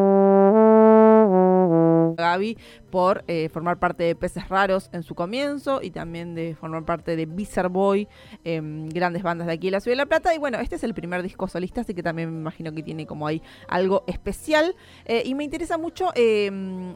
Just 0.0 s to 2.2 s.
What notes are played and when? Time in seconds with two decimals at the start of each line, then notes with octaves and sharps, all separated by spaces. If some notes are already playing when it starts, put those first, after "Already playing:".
Already playing: G3
0.52 A3
1.29 F#3
1.68 E3